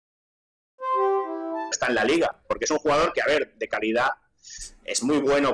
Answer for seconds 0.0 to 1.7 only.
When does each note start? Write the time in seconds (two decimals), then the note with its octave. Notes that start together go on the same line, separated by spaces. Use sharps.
0.81 C5
0.95 G4
1.24 E4
1.54 A5